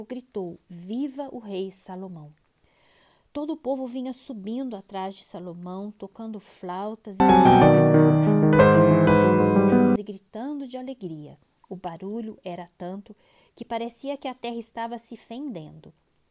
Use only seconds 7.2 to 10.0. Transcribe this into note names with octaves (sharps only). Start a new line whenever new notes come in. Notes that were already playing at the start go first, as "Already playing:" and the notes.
Already playing: G3 C4 F#5 A5
F#3 G#5
B2 G5
D#3 D5
D#3
D#3
D#3
G#3
D#3
B4
G#2 C5
E3
E3
G#2 B4
F#3
G#2
G3
B3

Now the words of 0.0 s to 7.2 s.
gritou: Viva o rei Salomão! Todo o povo vinha subindo atrás de Salomão, tocando flautas